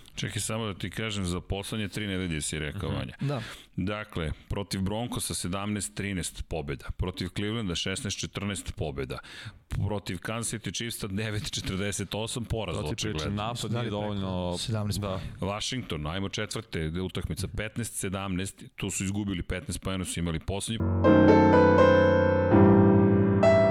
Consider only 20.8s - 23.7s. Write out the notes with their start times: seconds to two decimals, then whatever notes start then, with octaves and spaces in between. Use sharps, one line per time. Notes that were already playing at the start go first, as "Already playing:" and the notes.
Already playing: F#1 F#2 E3
21.04 F#2 D#3 A3 D#4 C5
21.28 A4
21.53 B4
21.78 C5
22.51 A1 G2 E3 G3
23.43 E5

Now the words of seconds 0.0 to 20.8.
Čekaj samo da ti kažem, za poslednje tri nedelje si rekao, Vanja. Da. Dakle, protiv Broncosa 17-13 pobjeda, protiv Clevelanda 16-14 pobjeda, protiv Kansas City Chiefsa 9-48 poraz To ti pričam, očigledno. napad nije dovoljno... 17 Da, Washington, ajmo četvrte utakmica, 15-17, tu su izgubili 15 poena, su imali poslednji